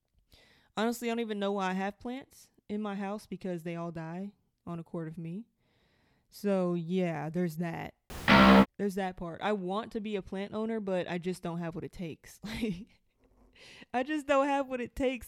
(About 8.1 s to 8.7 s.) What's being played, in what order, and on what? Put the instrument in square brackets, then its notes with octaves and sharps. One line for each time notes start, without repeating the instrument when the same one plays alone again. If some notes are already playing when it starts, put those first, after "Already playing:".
[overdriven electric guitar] C2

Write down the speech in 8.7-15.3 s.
there's that part. I want to be a plant owner, but I just don't have what it takes. Like I just don't have what it takes.